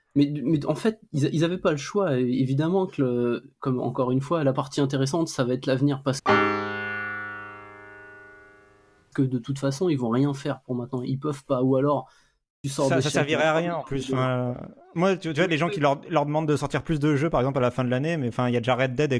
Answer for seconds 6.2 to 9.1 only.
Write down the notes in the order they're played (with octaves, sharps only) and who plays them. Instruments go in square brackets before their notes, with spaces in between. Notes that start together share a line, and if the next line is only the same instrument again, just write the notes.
[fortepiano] G#2 G4 D6